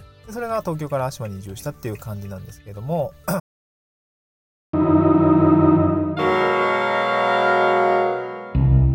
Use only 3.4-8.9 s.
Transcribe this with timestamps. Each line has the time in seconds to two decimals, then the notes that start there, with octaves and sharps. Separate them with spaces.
4.73 F#2 D#3 D#4 E4
6.18 B2 F#3 G#3 A#4 F5
8.55 C2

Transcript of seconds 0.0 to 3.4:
でそれが東京から島に移住したっていう感じなんですけれども、